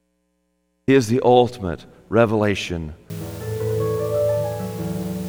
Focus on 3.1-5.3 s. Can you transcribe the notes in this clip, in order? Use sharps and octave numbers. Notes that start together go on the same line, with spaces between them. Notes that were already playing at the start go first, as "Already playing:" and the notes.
Already playing: G#2 E3
E2
A2 A4
A2 B4
B4
E3 C#5
A2 D5
E5
A2
A5
E3
G#5
F#3 E5
E2
E2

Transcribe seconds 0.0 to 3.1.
is the ultimate revelation